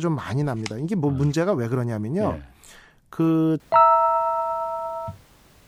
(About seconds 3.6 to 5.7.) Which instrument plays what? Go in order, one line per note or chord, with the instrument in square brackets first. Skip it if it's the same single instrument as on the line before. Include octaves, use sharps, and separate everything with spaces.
[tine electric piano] E5 A#5 E6